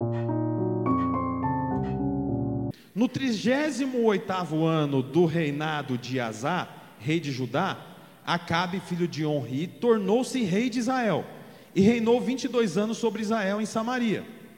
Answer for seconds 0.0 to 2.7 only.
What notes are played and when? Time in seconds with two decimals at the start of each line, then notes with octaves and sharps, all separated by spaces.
0.01 A#2
0.29 D#4
0.58 F#3
0.86 F2 C#6
1.14 C4 C6
1.43 C#3 A5
1.71 C2 F#5
1.99 C#4
2.28 A#2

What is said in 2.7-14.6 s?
No 38 ano do reinado de Azá, rei de Judá, Acabe, filho de Onri, tornou-se rei de Israel e reinou 22 anos sobre Israel em Samaria.